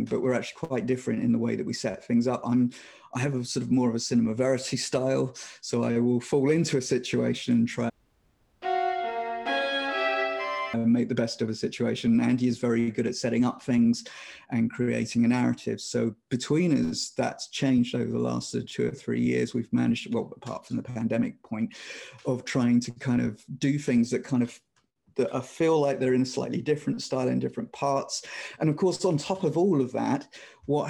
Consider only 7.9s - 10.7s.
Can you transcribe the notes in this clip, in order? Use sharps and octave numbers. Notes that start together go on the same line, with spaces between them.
F#4 F5
A#3
C#4 G#5
G4 E5
D5 C6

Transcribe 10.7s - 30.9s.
and make the best of a situation. Andy is very good at setting up things and creating a narrative. So between us, that's changed over the last two or three years. We've managed, well, apart from the pandemic point, of trying to kind of do things that kind of that I feel like they're in a slightly different style in different parts. And of course, on top of all of that, what